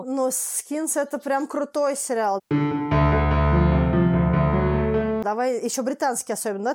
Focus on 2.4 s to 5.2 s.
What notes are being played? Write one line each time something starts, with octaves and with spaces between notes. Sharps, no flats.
D3
D3
D2
D2
D2
F3
C3
F3
D2
D2
F#3
A3
A3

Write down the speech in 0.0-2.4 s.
Ну, Skins это прям крутой сериал.